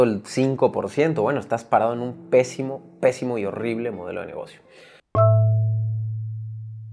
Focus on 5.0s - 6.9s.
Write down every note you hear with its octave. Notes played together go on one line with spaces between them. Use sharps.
A2 E5 E6